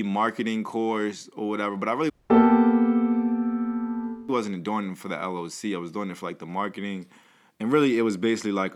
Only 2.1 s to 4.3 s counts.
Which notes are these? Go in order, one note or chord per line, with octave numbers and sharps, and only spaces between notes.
A#3 B3 G4 A4